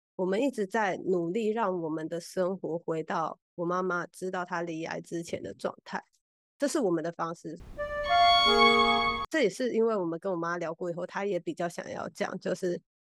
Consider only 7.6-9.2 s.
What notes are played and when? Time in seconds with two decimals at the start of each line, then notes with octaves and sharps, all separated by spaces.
7.78 D5
8.10 F5 C#6
8.47 A#3 G#4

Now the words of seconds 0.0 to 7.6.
我们一直在努力让我们的生活回到我妈妈知道她离癌之前的状态，这是我们的方式。